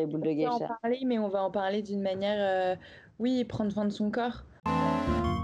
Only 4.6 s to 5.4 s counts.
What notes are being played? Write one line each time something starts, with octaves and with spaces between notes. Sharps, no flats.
F2 E3 A3 C4 D4 A5 C6
C#5 E5
D1 D#2 A3 A#3 F4
D#1 F#2 D3 C6 C#6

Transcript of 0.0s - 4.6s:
les boules de geisha. On va en parler, mais on va en parler d'une manière, oui, prendre soin de son corps.